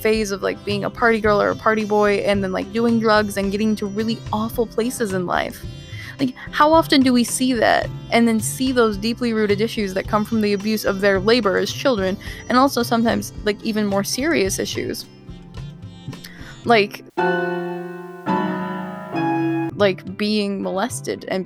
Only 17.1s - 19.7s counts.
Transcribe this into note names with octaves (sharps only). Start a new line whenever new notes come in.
F3 F#4 A5 F#6
G#1 F#3 A5 B5
C#3 E3 G#5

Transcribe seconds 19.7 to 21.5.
like being molested and